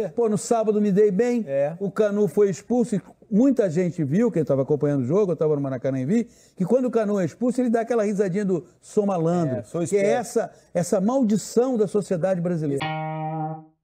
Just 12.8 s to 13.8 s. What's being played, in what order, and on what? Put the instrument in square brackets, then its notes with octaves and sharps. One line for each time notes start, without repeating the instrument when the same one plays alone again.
[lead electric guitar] D#3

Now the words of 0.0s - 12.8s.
De Pô, no sábado me dei bem, é. o Canu foi expulso e muita gente viu, quem estava acompanhando o jogo, eu estava no Maracanã e vi, que quando o Canu é expulso, ele dá aquela risadinha do sou malandro, é, que é essa, essa maldição da sociedade brasileira.